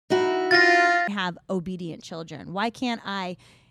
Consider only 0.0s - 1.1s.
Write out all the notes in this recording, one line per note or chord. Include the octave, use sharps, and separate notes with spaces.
D#4 E4 F#4
F4 A6 A#6